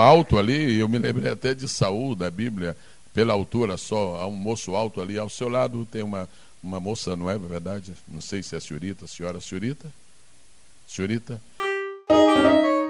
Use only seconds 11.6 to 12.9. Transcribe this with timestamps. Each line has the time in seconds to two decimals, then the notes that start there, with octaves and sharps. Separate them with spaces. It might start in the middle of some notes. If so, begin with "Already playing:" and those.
Already playing: G4
12.10 D#4 G#4
12.27 G4
12.36 C#4
12.45 D#4 E5
12.63 C#5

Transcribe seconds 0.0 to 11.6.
alto ali, eu me lembrei até de Saul da Bíblia, pela altura só, há um moço alto ali, ao seu lado tem uma, uma moça, não é verdade? Não sei se é a senhorita, senhora senhorita? Senhorita,